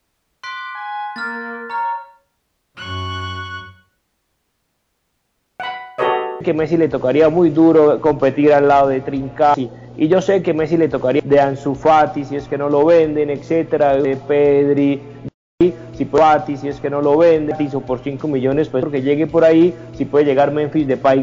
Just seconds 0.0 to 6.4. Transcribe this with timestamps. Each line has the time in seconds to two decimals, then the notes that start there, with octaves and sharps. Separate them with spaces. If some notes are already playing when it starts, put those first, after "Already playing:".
0.43 C6 D6 F#6 B6
0.75 G#5
1.16 A#3 F6 A6
1.70 C#5 A#5 F6
2.77 F#2 C#6 F#6
5.60 F#5 B5
5.98 F#4 G4 A4 B4 C#5 D#5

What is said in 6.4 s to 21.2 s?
que Messi le tocaría muy duro competir al lado de Trincasi. Y yo sé que Messi le tocaría de Ansu Fati si es que no lo venden, etcétera, de Pedri, si puede si es que no lo vende o por 5 millones pues porque llegue por ahí si puede llegar Memphis Depay